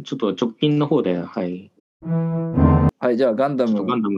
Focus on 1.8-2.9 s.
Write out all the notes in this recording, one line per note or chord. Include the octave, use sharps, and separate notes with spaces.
E3
E2 D3 D#3 A3 C4